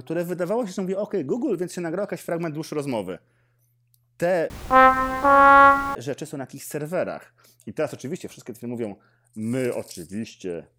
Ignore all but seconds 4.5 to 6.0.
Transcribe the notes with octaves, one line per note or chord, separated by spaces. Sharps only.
C4
C#4